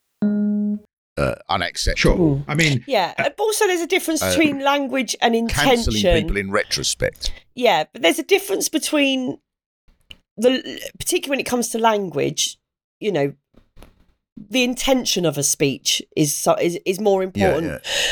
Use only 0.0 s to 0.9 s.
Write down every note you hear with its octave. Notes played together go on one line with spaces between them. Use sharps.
G#3